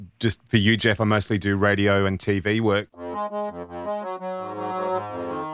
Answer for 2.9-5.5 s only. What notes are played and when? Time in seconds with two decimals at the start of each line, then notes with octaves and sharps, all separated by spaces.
2.95 F2
3.12 G#3
3.30 G#3
3.49 F2
3.66 F2
3.84 G#3
4.02 F#3
4.20 F#3
4.38 G#2
4.56 F#3
4.74 G#2
4.92 G#2
5.10 F2
5.28 D#3